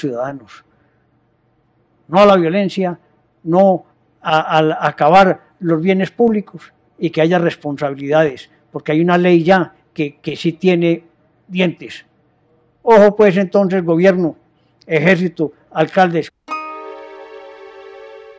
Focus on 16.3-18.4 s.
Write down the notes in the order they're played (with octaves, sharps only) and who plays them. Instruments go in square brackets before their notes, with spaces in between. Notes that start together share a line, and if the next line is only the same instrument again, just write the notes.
[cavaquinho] D#4 D#6 [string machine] G4 A4 C#5